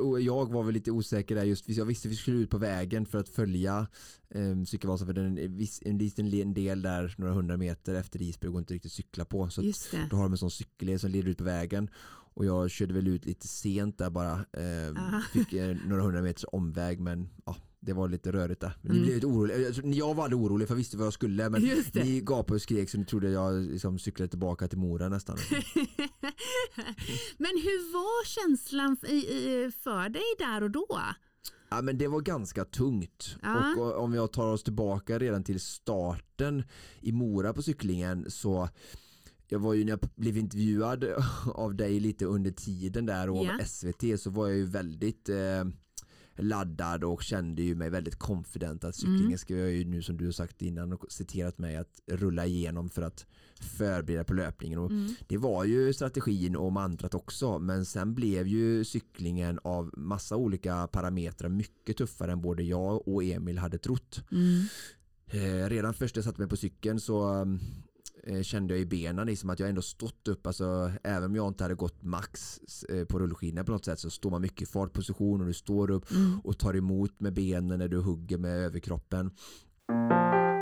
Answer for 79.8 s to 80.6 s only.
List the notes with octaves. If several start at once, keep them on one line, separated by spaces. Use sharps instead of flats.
A#2
F3
G4